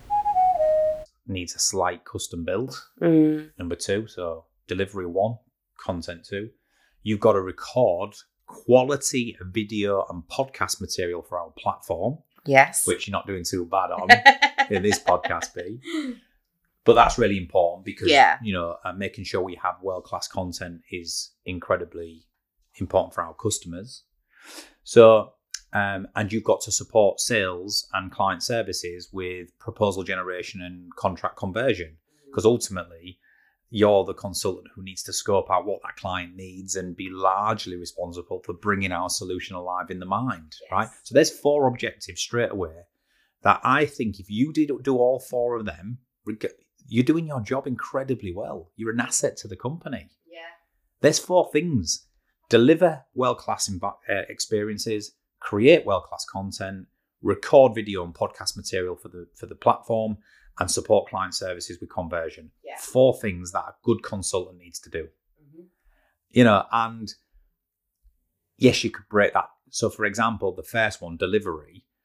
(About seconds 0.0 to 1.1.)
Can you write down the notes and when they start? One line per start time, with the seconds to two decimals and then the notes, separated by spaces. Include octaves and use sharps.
0.10 G#5
0.24 G#5
0.34 F#5
0.54 F5
0.58 D#5